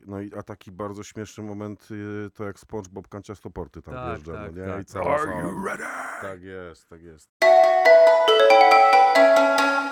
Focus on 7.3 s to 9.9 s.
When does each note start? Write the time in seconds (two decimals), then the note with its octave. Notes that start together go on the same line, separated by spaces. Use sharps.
7.42 F#4 E5
7.64 F#4
7.85 B4 E5
8.07 B4
8.28 A4 E5
8.40 C#5
8.50 E4 G5
8.61 F#5
8.71 E5 G5
8.93 B4 G5
9.15 C#4 E5
9.36 C#4
9.58 C#4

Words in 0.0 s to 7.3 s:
No i a taki bardzo śmieszny moment y, to jak SpongeBob kanciastoporty tam Tak, wjeżdża, tak, no nie? tak. I cała Are sala. you ready? Tak jest, tak jest.